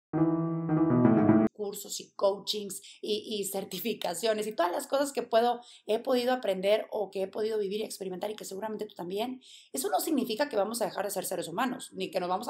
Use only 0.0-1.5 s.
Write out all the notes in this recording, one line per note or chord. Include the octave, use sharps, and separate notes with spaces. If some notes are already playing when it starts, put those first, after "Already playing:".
D#3
E3
D#3
E3
B2
A2
G#2
A2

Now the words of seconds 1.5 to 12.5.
cursos y coachings y, certificaciones y todas las cosas que puedo, he podido aprender o que he podido vivir y experimentar y que seguramente tú también, eso no significa que vamos a dejar de ser seres humanos, ni que nos vamos